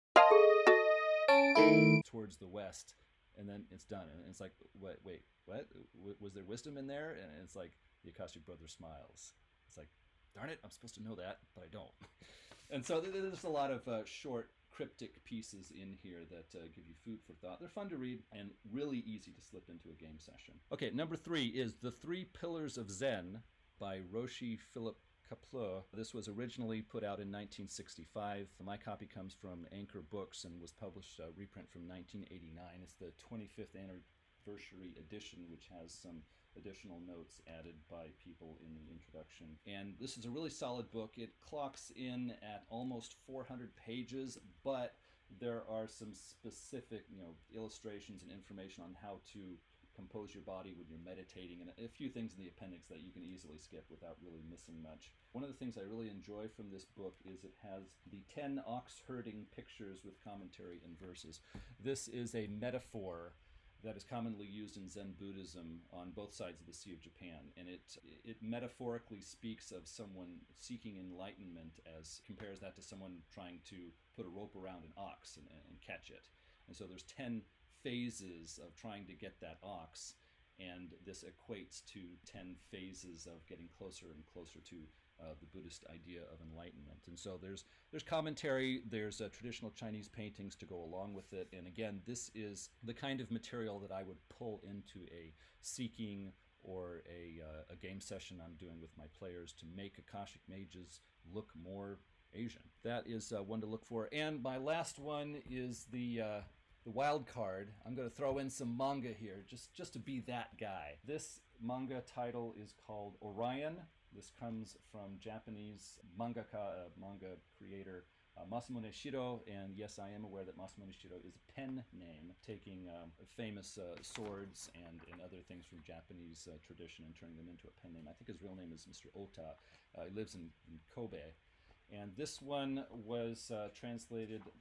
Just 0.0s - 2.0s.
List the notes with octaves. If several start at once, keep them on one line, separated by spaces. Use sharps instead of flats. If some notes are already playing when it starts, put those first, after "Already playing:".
A#4 C#5 D#5 F5 A5 C6
G#4 A4
F#4 A4 A#6
C#4 A5 D7
D#3 A3 E4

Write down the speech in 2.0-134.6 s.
towards the west, and then it's done. And it's like, wait, wait, what? Was there wisdom in there? And it's like the Akashic brother smiles. It's like, darn it, I'm supposed to know that, but I don't. and so there's a lot of uh, short cryptic pieces in here that uh, give you food for thought. They're fun to read and really easy to slip into a game session. Okay, number three is The Three Pillars of Zen by Roshi Philip Kapleau. This was originally put out in 1965. My copy comes from Anchor Books and was published, uh, reprint from 1989. It's the 25th anniversary edition, which has some additional notes added by people in the introduction. And this is a really solid book. It clocks in at almost 400 pages, but there are some specific, you know, illustrations and information on how to compose your body when you're meditating, and a few things in the appendix that you can easily skip without really missing much. One of the things I really enjoy from this book is it has the 10 ox herding pictures with commentary and verses. This is a metaphor that is commonly used in Zen Buddhism on both sides of the Sea of Japan, and it it metaphorically speaks of someone seeking enlightenment as compares that to someone trying to put a rope around an ox and, and catch it. And so there's ten phases of trying to get that ox, and this equates to 10 phases of getting closer and closer to uh, the Buddhist idea of enlightenment. And so there's there's commentary, there's uh, traditional Chinese paintings to go along with it, and again, this is the kind of material that I would pull into a seeking or a, uh, a game session I'm doing with my players to make Akashic Mages look more Asian. That is uh, one to look for. And my last one is the uh, the wild card. I'm going to throw in some manga here, just just to be that guy. This manga title is called Orion. This comes from Japanese mangaka, manga creator uh, Masamune Shirow, and yes, I am aware that Masamune Shirow is a pen name, taking um, famous uh, swords and, and other things from Japanese uh, tradition and turning them into a pen name. I think his real name is Mr. Ota. Uh, he lives in, in Kobe. And this one was uh, translated,